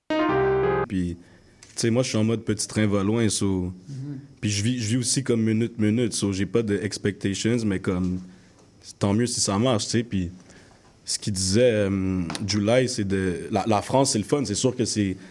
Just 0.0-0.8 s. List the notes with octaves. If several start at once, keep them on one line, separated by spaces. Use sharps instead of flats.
D#4
F4
C2 G4
F3 G#4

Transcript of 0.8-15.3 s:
Puis, tu sais, moi, je suis en mode petit train va loin. so- Puis, je vis, je vis aussi comme minute-minute. So, j'ai pas de expectations, mais comme, tant mieux si ça marche, tu sais. Puis, ce qu'il disait, euh, July, c'est de. La, la France, c'est le fun. C'est sûr que c'est.